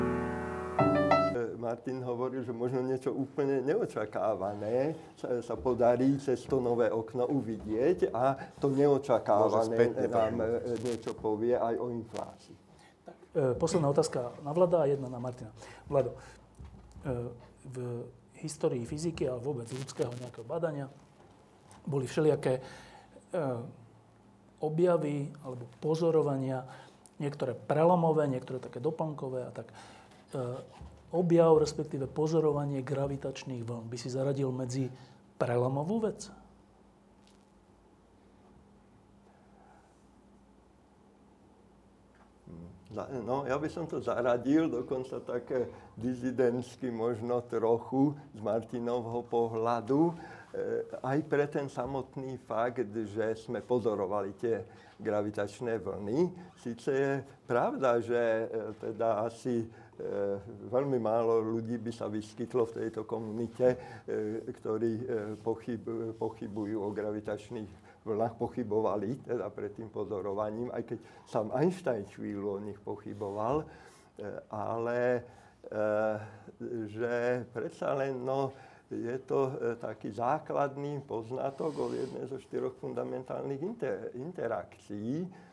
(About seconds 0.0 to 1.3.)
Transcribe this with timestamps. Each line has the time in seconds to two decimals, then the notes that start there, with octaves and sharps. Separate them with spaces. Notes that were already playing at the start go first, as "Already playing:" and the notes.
Already playing: E2 B2 F#3 A3
0.79 F#2 D3 G3 E5
0.95 D5
1.11 E5